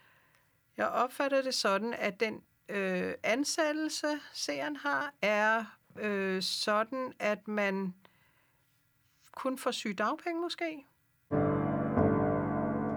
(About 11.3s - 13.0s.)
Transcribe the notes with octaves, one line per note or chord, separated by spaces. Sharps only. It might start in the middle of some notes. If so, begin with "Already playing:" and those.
Already playing: A1 G2 D3 D5
A1 G2 D3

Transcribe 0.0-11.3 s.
Jeg opfatter det sådan, at den øh, ansættelse, seeren har, er øh, sådan, at man kun får sygdagpenge måske.